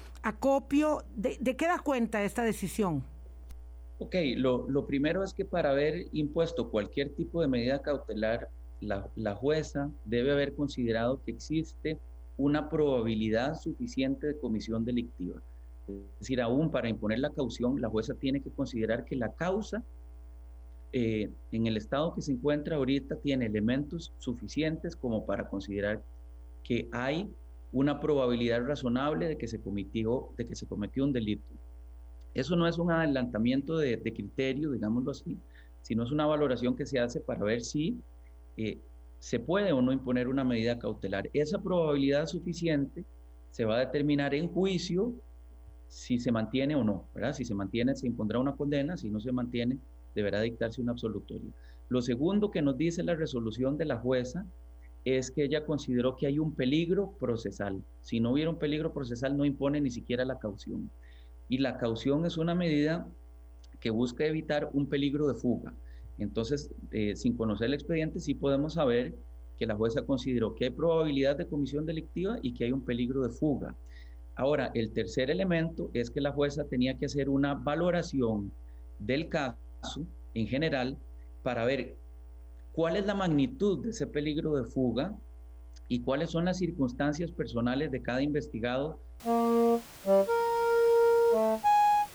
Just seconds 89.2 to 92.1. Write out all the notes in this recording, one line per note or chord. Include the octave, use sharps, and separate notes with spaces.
A#3
G3
A#4
A3
G#5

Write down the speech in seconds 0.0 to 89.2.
acopio. ¿De, qué da cuenta esta decisión? Ok, lo, lo, primero es que para haber impuesto cualquier tipo de medida cautelar, la, la jueza debe haber considerado que existe una probabilidad suficiente de comisión delictiva. Decir, aún para imponer la caución, la jueza tiene que considerar que la causa eh, en el estado que se encuentra ahorita tiene elementos suficientes como para considerar que hay una probabilidad razonable de que se cometió, de que se cometió un delito. Eso no es un adelantamiento de, criterio, digámoslo así, sino es una valoración que se hace para ver si eh, se puede o no imponer una medida cautelar. Esa probabilidad suficiente se va a determinar en juicio si se mantiene o no, ¿verdad? Si se mantiene, se impondrá una condena, si no se mantiene, deberá dictarse una absolutoria. Lo segundo que nos dice la resolución de la jueza es que ella consideró que hay un peligro procesal. Si no hubiera un peligro procesal, no impone ni siquiera la caución. Y la caución es una medida que busca evitar un peligro de fuga. Entonces, eh, sin conocer el expediente, sí podemos saber que la jueza consideró que hay probabilidad de comisión delictiva y que hay un peligro de fuga. Ahora, el tercer elemento es que la jueza tenía que hacer una valoración del caso en general para ver cuál es la magnitud de ese peligro de fuga y cuáles son las circunstancias personales de cada investigado